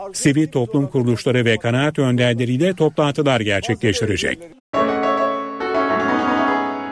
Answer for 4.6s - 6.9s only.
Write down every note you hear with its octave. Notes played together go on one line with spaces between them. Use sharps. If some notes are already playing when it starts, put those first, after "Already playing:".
C#3 E3 A3 C#5 E5
D#5 F#5
C#5 E5
C#5 E5
F#4 A4
C#4 E4
G#2 F#3 A3 C#4 E4
C#4
B3 D#4
C#4
B3 D#4
C#4 E4
G#4 B4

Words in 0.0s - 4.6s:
sivil toplum kuruluşları ve kanaat önderleriyle toplantılar gerçekleştirecek.